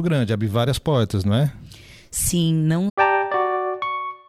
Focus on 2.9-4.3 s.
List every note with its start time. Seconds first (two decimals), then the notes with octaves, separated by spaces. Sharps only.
2.98 G4 D5 G5 A5 A#5
3.32 F#4 D5
3.82 C#6